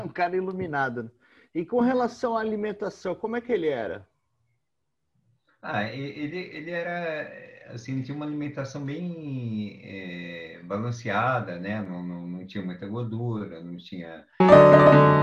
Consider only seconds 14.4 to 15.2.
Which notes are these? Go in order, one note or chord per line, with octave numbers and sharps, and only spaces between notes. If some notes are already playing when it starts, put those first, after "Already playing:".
Already playing: F#3 G#5
D5
D3 D#5
D3 D#5
D5
D#5
D3